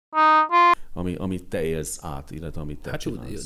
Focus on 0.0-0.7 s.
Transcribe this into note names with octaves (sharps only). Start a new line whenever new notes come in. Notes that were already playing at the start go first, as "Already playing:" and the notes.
D#4
F4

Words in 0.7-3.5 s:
ami, amit te élsz át, illetve amit te hát, csinálsz.